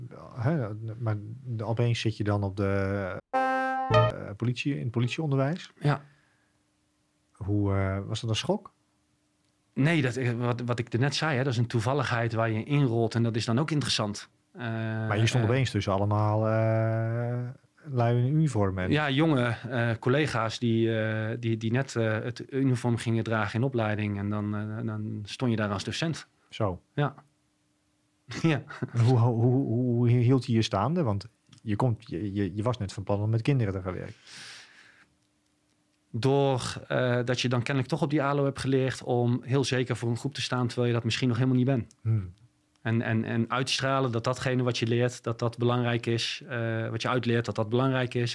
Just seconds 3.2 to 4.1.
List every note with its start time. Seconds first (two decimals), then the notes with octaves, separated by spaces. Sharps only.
3.34 C4
3.90 A#1 A4 D#5